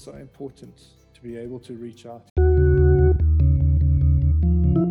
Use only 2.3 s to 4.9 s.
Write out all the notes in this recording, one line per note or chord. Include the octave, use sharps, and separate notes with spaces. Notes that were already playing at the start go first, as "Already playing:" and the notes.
D#2 F#4
C#3
D#2
D#2
D#2
C#3
D#2
C#3
D#2
D#2
F3
C#3
E4